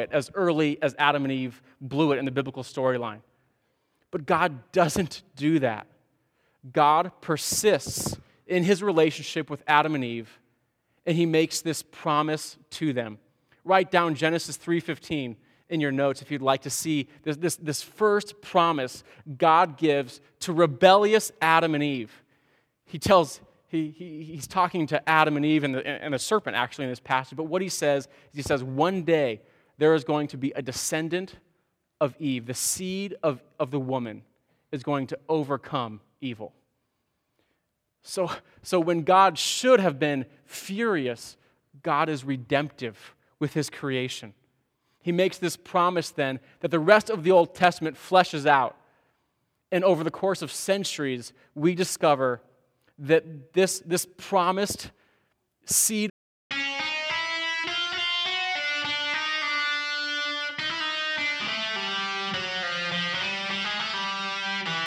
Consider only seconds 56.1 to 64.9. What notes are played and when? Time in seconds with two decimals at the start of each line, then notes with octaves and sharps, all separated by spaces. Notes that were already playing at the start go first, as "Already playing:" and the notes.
56.51 C#4
56.80 D#4
57.10 E4
57.68 F4
57.93 F#4
57.97 F4
58.26 F#4
58.55 D4
58.85 D4
59.14 D#4
59.43 D4
60.59 D#4
60.70 E4
60.80 D#4
61.18 D4
61.41 G#3
61.47 A3
61.76 G3
62.34 F#3
62.63 F3
62.92 F3
63.14 F#3
63.21 G3
63.50 G3
63.64 G#3
63.80 A3
63.94 G3
64.67 E3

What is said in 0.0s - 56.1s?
it as early as Adam and Eve blew it in the biblical storyline. But God doesn't do that. God persists in his relationship with Adam and Eve, and he makes this promise to them. Write down Genesis 3:15 in your notes if you'd like to see this, this, this first promise God gives to rebellious Adam and Eve. He tells, he, he, he's talking to Adam and Eve and the, and the serpent actually in this passage, but what he says is he says, one day there is going to be a descendant of Eve, the seed of, of the woman is going to overcome evil. So, so when God should have been furious, God is redemptive with his creation he makes this promise then that the rest of the Old Testament fleshes out. And over the course of centuries, we discover that this, this promised seed